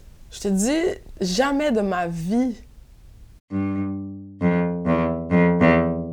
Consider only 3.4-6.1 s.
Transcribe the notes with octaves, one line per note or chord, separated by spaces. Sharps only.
G2
F2
E2
F2
E2